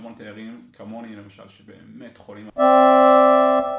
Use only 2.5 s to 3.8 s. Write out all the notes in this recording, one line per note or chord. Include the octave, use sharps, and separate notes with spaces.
C4 D5 E5